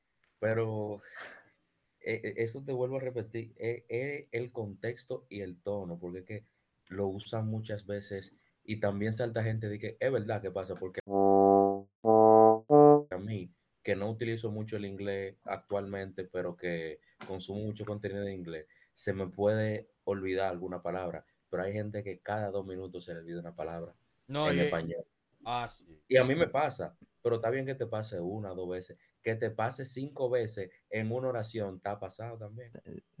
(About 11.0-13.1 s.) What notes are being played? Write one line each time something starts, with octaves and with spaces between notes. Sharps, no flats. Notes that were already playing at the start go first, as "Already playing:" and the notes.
G2
A2
D3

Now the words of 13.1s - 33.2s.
a mí, que no utilizo mucho el inglés actualmente, pero que consumo mucho contenido en inglés, se me puede olvidar alguna palabra, pero hay gente que cada dos minutos se le olvida una palabra No, en y- español. Ah, sí. Y a mí me pasa, pero está bien que te pase una o dos veces. Que te pase cinco veces en una oración, está pasado también.